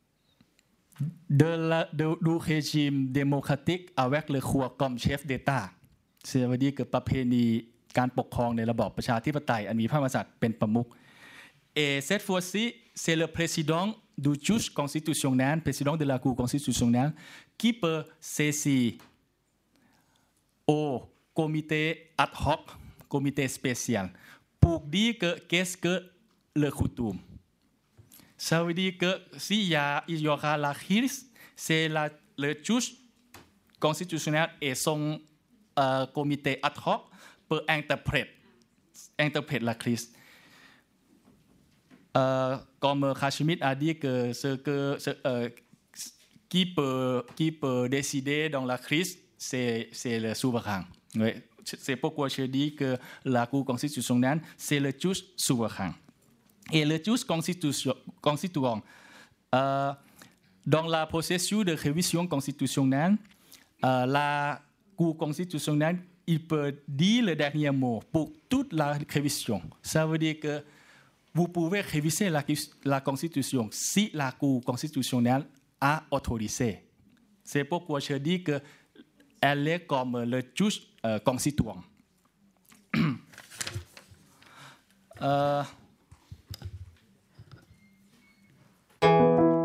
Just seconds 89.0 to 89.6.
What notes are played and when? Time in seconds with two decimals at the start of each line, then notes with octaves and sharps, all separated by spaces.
89.02 E3 G#4
89.19 B3
89.38 E4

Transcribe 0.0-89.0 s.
de la, de, du régime démocratique avec le roi comme chef d'État. Ça veut dire que Papéni การปกครองในระบอบประชาธิปไตย อันมีพระมหากษัตริย์เป็นประมุข Et cette fois-ci, c'est le président du juge constitutionnel, président de la Cour constitutionnelle, qui peut saisir au comité ad hoc, comité spécial, pour dire que qu'est-ce que le coutume. Ça veut dire que s'il y, a, il y aura la crise, c'est la- le juge constitutionnel et son euh, comité ad hoc la crise. Euh, comme Hashimit a dit que ce que ce, euh, qui peut décider dans la crise, c'est c'est le souverain. C'est pourquoi je dis que la Cour constitutionnelle, c'est le juge souverain. Et le juge constituant, euh, dans la processus de révision constitutionnelle, euh, la Cour constitutionnelle, il peut dire le dernier mot pour toute la révision. Ça veut dire que vous pouvez réviser la, Constitution si la Cour constitutionnelle a autorisé. C'est pourquoi je dis que elle est comme le juge euh, constituant. Euh,